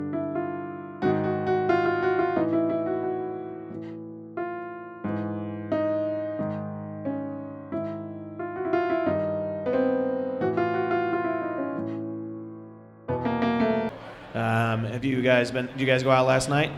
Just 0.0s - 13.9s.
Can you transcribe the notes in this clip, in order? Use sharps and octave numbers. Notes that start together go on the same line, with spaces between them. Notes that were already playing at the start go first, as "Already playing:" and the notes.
Already playing: G2 D3 D4
E4
F4
G#2 D#3 F#4
F#4
F#4
F4
F4
F#4
F4
A2 E3 D#4
E4
E4
F#4
F#4
A2 E3
F4
G#2 E3
D#4
G#2 D#3
C#4
G#2 D#3 E4
F4
F#4
E4
F4
E4
G2 D#3 D#4
B3
C4
A2 E3 F#4
F4
F#4
F4
F4
E4
D#4
C#4
A2 E3
E2 B2 B3
A#3
A#3
A3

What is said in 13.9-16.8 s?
Um, have you guys been? Did you guys go out last night?